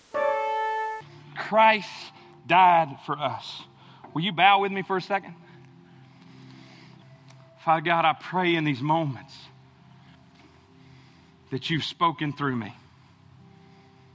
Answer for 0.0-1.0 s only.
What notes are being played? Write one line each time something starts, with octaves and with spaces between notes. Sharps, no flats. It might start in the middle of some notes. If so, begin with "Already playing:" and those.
A4 C#5 D5